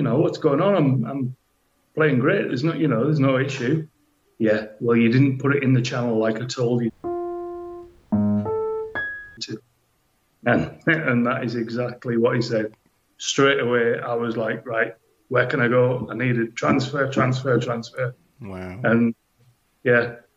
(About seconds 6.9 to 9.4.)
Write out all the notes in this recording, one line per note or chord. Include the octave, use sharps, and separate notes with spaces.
F4
G#2
A4
G#6